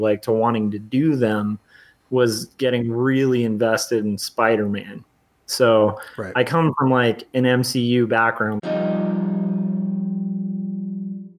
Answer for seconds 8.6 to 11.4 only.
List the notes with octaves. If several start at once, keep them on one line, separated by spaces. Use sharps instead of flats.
F3 G3 D#4 G4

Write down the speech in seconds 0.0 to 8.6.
like to wanting to do them was getting really invested in Spider-Man. So right. I come from like an MCU background.